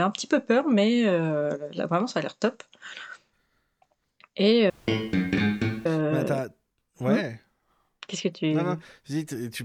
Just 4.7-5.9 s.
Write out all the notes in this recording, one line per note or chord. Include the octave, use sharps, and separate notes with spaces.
A2
F#2
F#2
G#2
A2